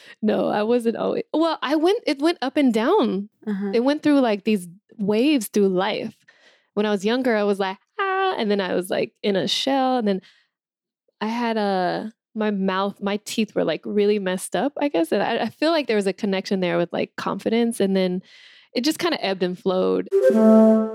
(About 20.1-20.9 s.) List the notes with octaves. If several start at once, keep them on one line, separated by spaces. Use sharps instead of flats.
G4
C5
A3